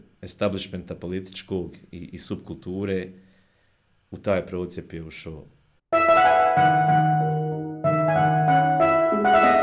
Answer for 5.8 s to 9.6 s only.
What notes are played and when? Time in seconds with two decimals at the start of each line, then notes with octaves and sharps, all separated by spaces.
5.92 E4 E5
6.09 E5
6.17 F#5
6.25 B4 G#5
6.57 D#3 F#5
6.88 D#3 F#5
7.21 A#4
7.52 D#4
7.84 D#3 E5
8.08 G#5
8.16 D#3 F#5
8.48 C#4 F#5
8.80 E4 E5
9.12 G#3
9.25 F#5
9.34 E5
9.43 B3 D#5